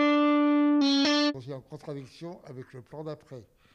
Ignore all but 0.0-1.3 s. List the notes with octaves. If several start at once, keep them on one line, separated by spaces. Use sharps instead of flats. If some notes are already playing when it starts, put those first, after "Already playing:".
Already playing: D4
C#4
D4